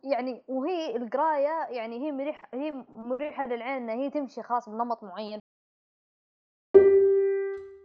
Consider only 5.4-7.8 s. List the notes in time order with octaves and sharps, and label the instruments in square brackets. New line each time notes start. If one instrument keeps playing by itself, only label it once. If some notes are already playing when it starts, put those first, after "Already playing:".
[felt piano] G4